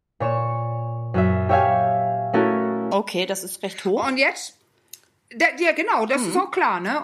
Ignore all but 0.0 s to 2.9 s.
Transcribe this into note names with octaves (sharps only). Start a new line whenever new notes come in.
A#2 C#5 C#6 E7
F#2 F#4 E5
G4 C#5 E5 F5 G#5
A3 C#4 E4 F#4 A4 A#4